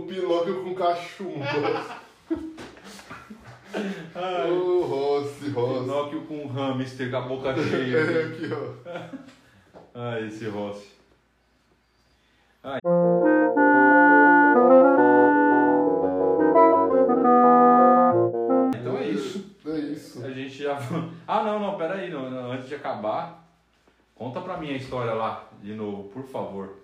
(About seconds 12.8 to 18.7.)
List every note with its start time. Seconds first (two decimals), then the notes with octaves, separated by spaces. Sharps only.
12.85 F3
13.03 A#2
13.21 F3 D#4
13.39 A#2
13.55 C3 D4
13.73 C3
13.90 F3
14.09 F2
14.26 F3
14.44 A#2
14.55 B3
14.61 F3
14.69 C4
14.79 F3 C#4
14.96 B2 D4
15.14 E2
15.32 E2
15.50 B2
15.67 E3
15.85 F#2
16.02 F#2
16.19 E3
16.37 F#2 D#4
16.54 F#2 E4
16.72 F#2 E4
16.90 F#2 C4
17.07 E3 B3
17.15 C4
17.23 G2 B3
17.43 E3
17.60 G2
17.79 F3
17.96 F3
18.13 A#2
18.30 A#2
18.48 F3 C4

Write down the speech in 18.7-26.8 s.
então é isso. É isso. A gente já. Ah, não, não, pera aí, não, não, antes de acabar, conta pra mim a história lá, de novo, por favor.